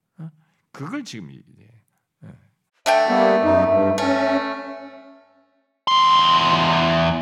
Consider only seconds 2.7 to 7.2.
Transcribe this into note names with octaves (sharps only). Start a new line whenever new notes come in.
D3 A3 E5 G5
G3 A#3 B3
F#2 D#4
G2
A3 C#4
E2 C6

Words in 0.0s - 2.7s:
어? 그걸 지금 예.